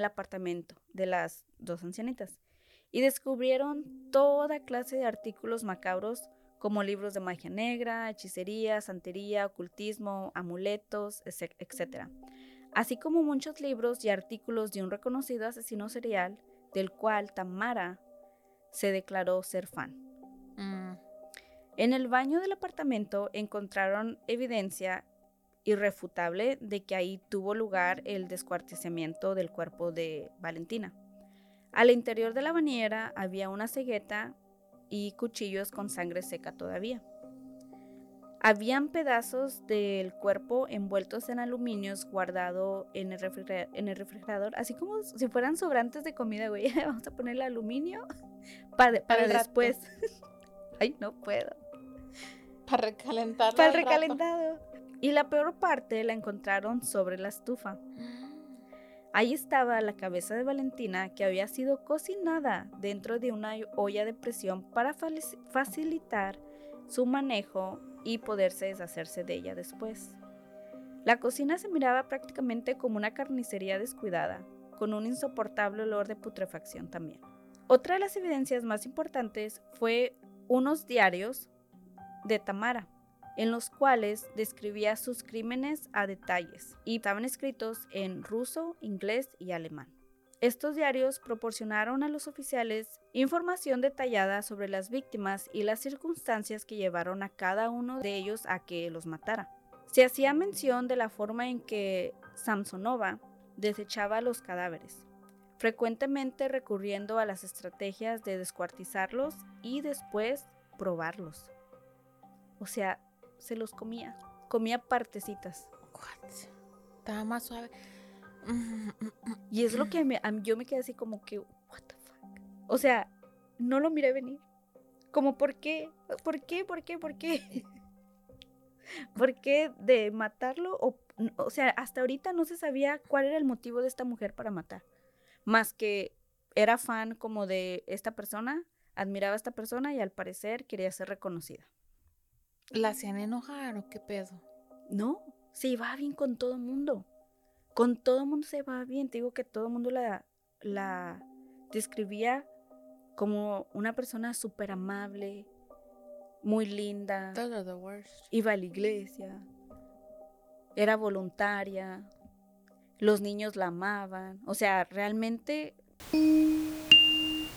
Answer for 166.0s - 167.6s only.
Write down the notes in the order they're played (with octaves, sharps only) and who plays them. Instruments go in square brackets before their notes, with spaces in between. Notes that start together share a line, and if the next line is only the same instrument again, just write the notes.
[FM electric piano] D#4
[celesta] F7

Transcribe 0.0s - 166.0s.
apartamento de las dos ancianitas y descubrieron toda clase de artículos macabros como libros de magia negra, hechicería, santería, ocultismo, amuletos, etc. Así como muchos libros y artículos de un reconocido asesino serial del cual Tamara se declaró ser fan. Mm. En el baño del apartamento encontraron evidencia irrefutable de que ahí tuvo lugar el descuartizamiento del cuerpo de Valentina. Al interior de la bañera había una cegueta y cuchillos con sangre seca todavía. Habían pedazos del cuerpo envueltos en aluminios guardado en el, en el refrigerador, así como si fueran sobrantes de comida, güey. Vamos a ponerle aluminio para, para después. Ay, no puedo. Para recalentar. Para el recalentado. Y la peor parte la encontraron sobre la estufa. Ahí estaba la cabeza de Valentina que había sido cocinada dentro de una olla de presión para facilitar su manejo y poderse deshacerse de ella después. La cocina se miraba prácticamente como una carnicería descuidada, con un insoportable olor de putrefacción también. Otra de las evidencias más importantes fue unos diarios de Tamara, en los cuales describía sus crímenes a detalles y estaban escritos en ruso, inglés y alemán. Estos diarios proporcionaron a los oficiales información detallada sobre las víctimas y las circunstancias que llevaron a cada uno de ellos a que los matara. Se hacía mención de la forma en que Samsonova desechaba los cadáveres, frecuentemente recurriendo a las estrategias de descuartizarlos y después probarlos. O sea, se los comía. Comía partecitas. What? Estaba más suave. Y es lo que me, yo me quedé así como que, what the fuck. O sea, no lo miré venir. Como, ¿por qué? ¿Por qué? ¿Por qué? ¿Por qué? ¿Por qué de matarlo? O, o sea, hasta ahorita no se sabía cuál era el motivo de esta mujer para matar. Más que era fan como de esta persona, admiraba a esta persona y al parecer quería ser reconocida. ¿La hacían enojar o qué pedo? No, se iba bien con todo mundo. Con todo mundo se iba bien. Te digo que todo el mundo la, la describía como una persona súper amable, muy linda. Todo the worst. Iba a la iglesia. Era voluntaria. Los niños la amaban. O sea, realmente,